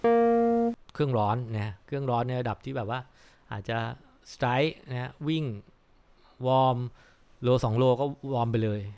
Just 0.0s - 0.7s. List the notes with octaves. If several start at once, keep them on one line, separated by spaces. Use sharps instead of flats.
A#3